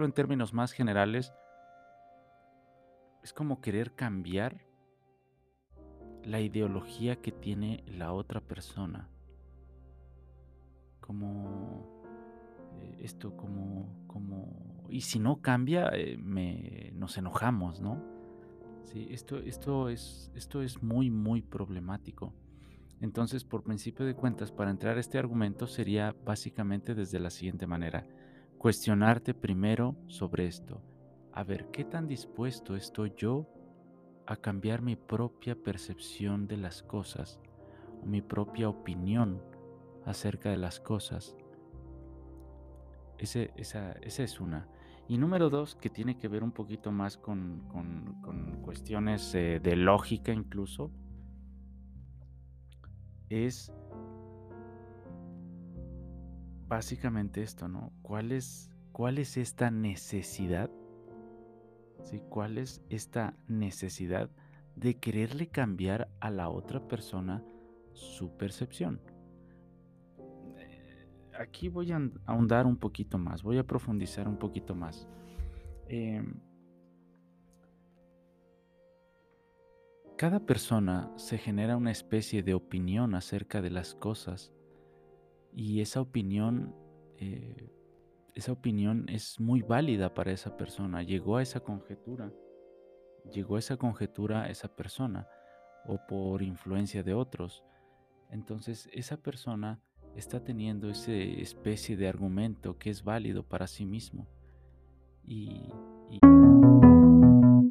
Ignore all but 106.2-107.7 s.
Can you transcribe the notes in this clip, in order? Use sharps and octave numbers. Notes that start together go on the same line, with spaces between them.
E2 C#4
B2
B2
E2 B3
E2
B2
B2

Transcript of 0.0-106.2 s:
en términos más generales, es como querer cambiar la ideología que tiene la otra persona. Como eh, esto, como, como, y si no cambia, eh, me, nos enojamos, ¿no? Sí, esto, esto, es, esto es muy, muy problemático. Entonces, por principio de cuentas, para entrar a este argumento sería básicamente desde la siguiente manera. Cuestionarte primero sobre esto. A ver, ¿qué tan dispuesto estoy yo a cambiar mi propia percepción de las cosas o mi propia opinión acerca de las cosas. esa, es una. Y número dos, que tiene que ver un poquito más con, cuestiones eh, de lógica incluso, es básicamente esto, ¿no? ¿Cuál es, cuál es esta necesidad ¿Cuál es esta necesidad de quererle cambiar a la otra persona su percepción? Eh, aquí voy a ahondar un poquito más, voy a profundizar un poquito más. Em, cada persona se genera una especie de opinión acerca de las cosas y esa opinión eh, esa opinión es muy válida para esa persona. Llegó a esa conjetura, llegó a esa conjetura esa persona o por influencia de otros. Entonces esa persona está teniendo esa especie de argumento que es válido para sí mismo. Y,